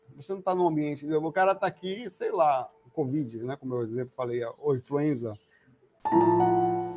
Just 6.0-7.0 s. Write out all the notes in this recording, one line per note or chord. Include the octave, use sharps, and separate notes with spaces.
A5
A2 F3 A#5
A5
F#5